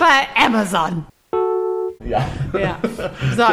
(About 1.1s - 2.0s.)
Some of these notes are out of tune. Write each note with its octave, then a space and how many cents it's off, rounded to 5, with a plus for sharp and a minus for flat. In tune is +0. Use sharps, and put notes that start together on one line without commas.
F#4 +0 A4 +0